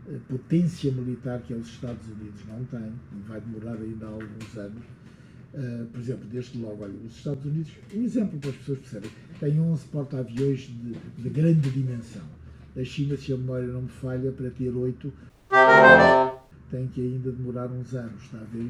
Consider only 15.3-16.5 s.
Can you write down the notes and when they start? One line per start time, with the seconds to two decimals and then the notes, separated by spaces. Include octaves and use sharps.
15.52 C3 G4
15.67 D2 A#4
15.83 F2 C5
15.98 C3 D5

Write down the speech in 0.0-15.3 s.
potência militar que os Estados Unidos não têm, e vai demorar ainda alguns anos. Uh, por exemplo, desde logo, olha, os Estados Unidos, um exemplo para as pessoas perceberem, tem 11 porta-aviões de, de, grande dimensão. A China, se a memória não me falha, para ter 8